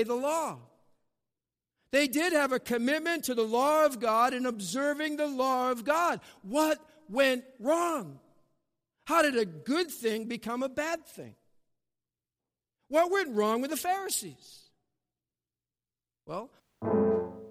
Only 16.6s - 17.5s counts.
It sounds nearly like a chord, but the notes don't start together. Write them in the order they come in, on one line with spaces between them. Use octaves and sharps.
A2 A3 F2 G#3 F#3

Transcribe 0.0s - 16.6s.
the law. They did have a commitment to the law of God and observing the law of God. What went wrong? How did a good thing become a bad thing? What went wrong with the Pharisees? Well,